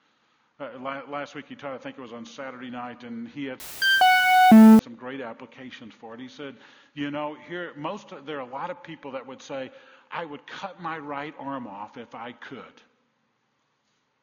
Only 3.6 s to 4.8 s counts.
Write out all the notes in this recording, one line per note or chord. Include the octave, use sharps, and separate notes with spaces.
G6
F#5
A3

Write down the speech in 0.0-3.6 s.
Uh, last week he taught, I think it was on Saturday night, and he had